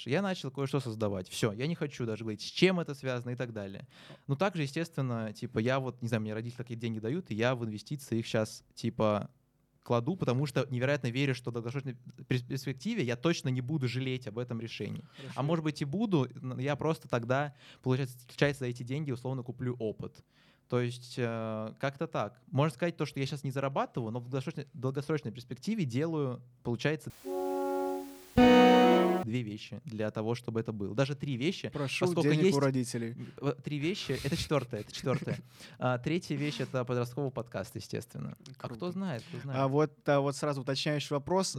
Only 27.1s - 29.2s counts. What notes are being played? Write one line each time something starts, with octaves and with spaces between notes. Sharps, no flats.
C#4 F#4
F#3 A#3 B3 D#4 F#5
A3 E4 F4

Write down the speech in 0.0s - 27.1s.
Я начал кое-что создавать. Все, я не хочу даже говорить, с чем это связано и так далее. Но также, естественно, типа, я вот, не знаю, мне родители такие деньги дают, и я в инвестиции их сейчас, типа, кладу, потому что невероятно верю, что в долгосрочной перспективе я точно не буду жалеть об этом решении. Хорошо. А может быть и буду, я просто тогда, получается, получается, за эти деньги условно куплю опыт. То есть э, как-то так. Можно сказать то, что я сейчас не зарабатываю, но в долгосрочной, долгосрочной перспективе делаю, получается,